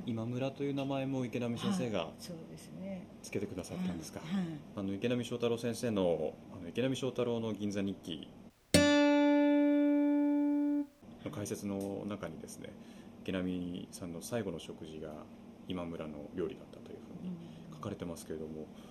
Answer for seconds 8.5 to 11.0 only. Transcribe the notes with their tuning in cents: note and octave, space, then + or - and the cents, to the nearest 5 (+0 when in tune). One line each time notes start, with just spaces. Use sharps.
D4 -20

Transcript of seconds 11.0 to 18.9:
の解説の中にですね池波さんの最後の食事が今村の料理だったというふうに書かれてますけれども